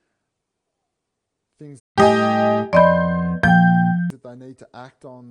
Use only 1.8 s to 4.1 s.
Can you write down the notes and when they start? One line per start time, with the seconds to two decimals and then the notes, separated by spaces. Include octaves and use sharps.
1.98 A2 G3 A3 G4 D#5 G#5
2.73 F2 B3 D5 D#5 B5 C6 G6
3.43 A#2 F3 G5 G6